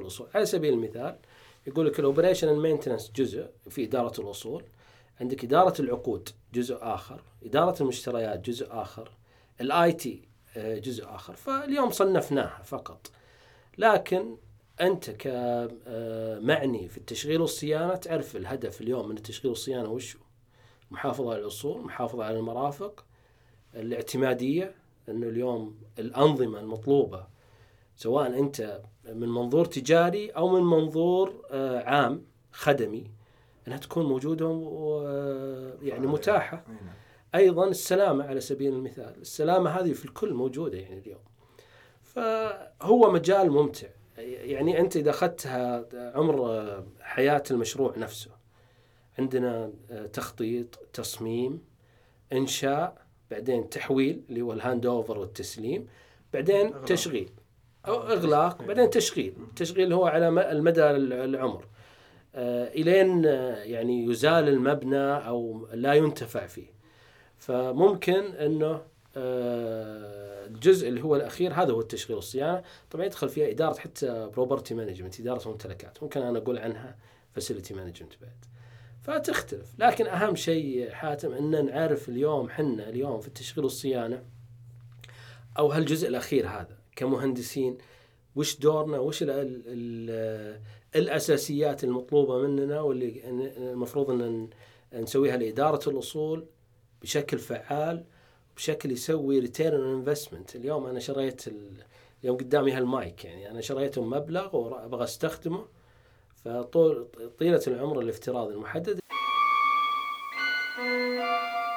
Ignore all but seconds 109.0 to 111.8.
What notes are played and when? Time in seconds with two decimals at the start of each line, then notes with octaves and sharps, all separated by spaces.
109.10 C#6 D6
110.33 F#6 C7
110.76 B3 C7
111.18 F5 D6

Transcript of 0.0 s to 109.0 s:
الأصول. على سبيل المثال يقول لك ال operational maintenance جزء في إدارة الأصول. عندك إدارة العقود جزء آخر إدارة المشتريات جزء آخر الآي تي آه، جزء آخر فاليوم صنفناها فقط لكن أنت كمعني في التشغيل والصيانة تعرف الهدف اليوم من التشغيل والصيانة وش هو؟ محافظة على الأصول، محافظة على المرافق، الاعتمادية إنه اليوم الأنظمة المطلوبة سواء أنت من منظور تجاري أو من منظور آه، عام خدمي انها تكون موجوده ويعني متاحة. أيضا السلامة على سبيل المثال. السلامة هذه في الكل موجودة يعني اليوم. فهو مجال ممتع. يعني أنت إذا أخذتها عمر حياة المشروع نفسه عندنا تخطيط تصميم إنشاء بعدين تحويل اللي هو الهاند أوفر والتسليم بعدين أغلاق. تشغيل أو إغلاق. بعدين تشغيل. التشغيل هو على المدى العمر. آه إلين يعني يزال المبنى أو لا ينتفع فيه. فممكن إنه آه، الجزء اللي هو الأخير هذا هو التشغيل والصيانه طبعا يدخل فيها إدارة حتى property management إدارة ممتلكات. ممكن أنا أقول عنها facility management بعد. فتختلف لكن أهم شيء حاتم إن نعرف اليوم حنا اليوم في التشغيل والصيانه أو هالجزء الأخير هذا كمهندسين وش دورنا وش ال ال الأساسيات المطلوبة مننا واللي المفروض إن نسويها لإدارة الأصول بشكل فعال بشكل يسوي return investment اليوم أنا شريت اليوم قدامي هالمايك يعني. أنا شريته مبلغ وابغى أستخدمه. فطول طيلة العمر الافتراضي المحدد